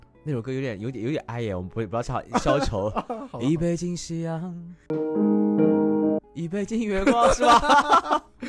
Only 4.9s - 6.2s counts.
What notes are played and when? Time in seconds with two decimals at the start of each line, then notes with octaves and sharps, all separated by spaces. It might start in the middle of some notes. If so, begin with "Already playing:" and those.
Already playing: D#3 A#4
5.15 G#3 D#4
5.58 D#3 A#4
6.02 D#4